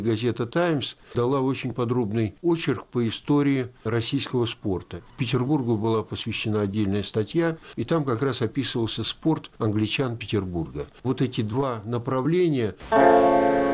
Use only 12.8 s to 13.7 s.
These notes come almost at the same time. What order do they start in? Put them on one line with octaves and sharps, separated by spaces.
A3 C#3 F3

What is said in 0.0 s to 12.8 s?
газета «Таймс» дала очень подробный очерк по истории российского спорта. Петербургу была посвящена отдельная статья, и там как раз описывался спорт англичан Петербурга. Вот эти два направления